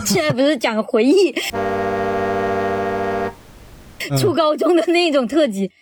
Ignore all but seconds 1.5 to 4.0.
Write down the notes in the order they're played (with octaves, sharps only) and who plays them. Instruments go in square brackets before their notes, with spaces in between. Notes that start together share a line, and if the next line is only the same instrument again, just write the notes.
[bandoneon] G2 A#3